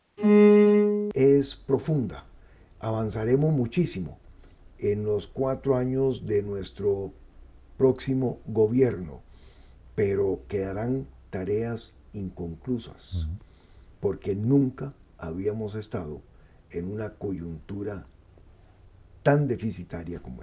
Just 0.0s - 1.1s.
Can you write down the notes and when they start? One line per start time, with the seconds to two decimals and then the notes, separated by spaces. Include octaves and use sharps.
0.20 G#3